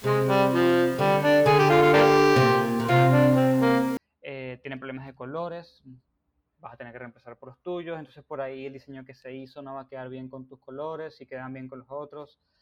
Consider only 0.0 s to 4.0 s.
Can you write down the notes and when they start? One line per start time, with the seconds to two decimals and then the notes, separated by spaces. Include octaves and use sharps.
0.04 C3 G#3
0.27 G3
0.52 F3
0.99 D3 G3
1.23 D4
1.46 D3 G#4
1.59 G4
1.70 F4
1.82 F4
1.94 A#3 D4 G4
2.36 C3
2.41 A#2
2.80 A#2
2.89 C3 F4
3.12 D4
3.36 C4
3.61 A#3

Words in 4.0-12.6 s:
Tiene problemas de colores, vas a tener que reemplazar por los tuyos, entonces por ahí el diseño que se hizo no va a quedar bien con tus colores, si quedan bien con los otros,